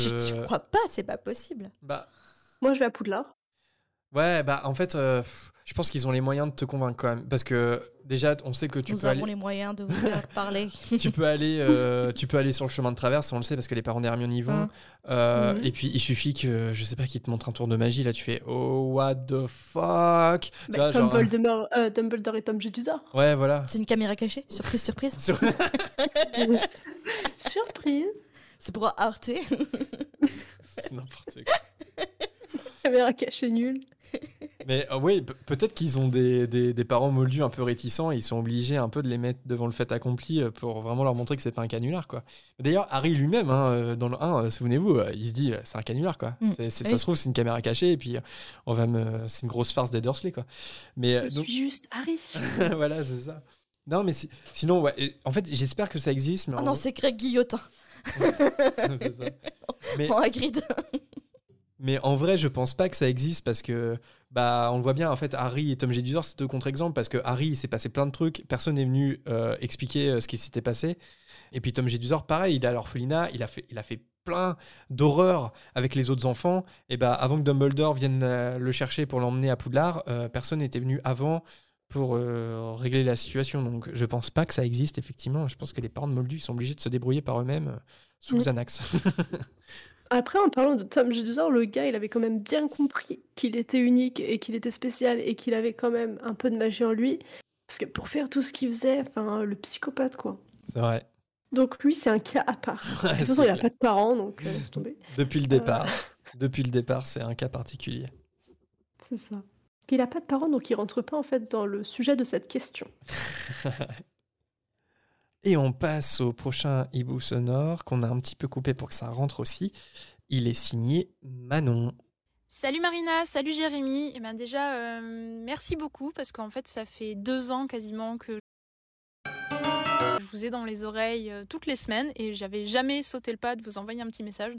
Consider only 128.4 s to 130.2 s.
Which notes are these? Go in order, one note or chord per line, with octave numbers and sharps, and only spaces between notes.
G5
D4
D#4
E5
B2